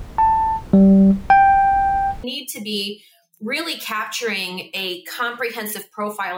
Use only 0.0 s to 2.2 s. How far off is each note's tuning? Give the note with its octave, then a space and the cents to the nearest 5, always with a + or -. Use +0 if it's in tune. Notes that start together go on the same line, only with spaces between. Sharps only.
A5 +15
G3 -15
G5 +5